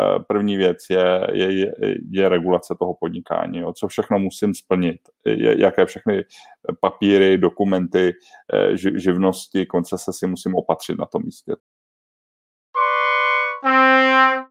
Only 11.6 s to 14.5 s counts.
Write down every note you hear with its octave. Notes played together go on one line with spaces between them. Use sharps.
B4 D5 C6 C#6
C4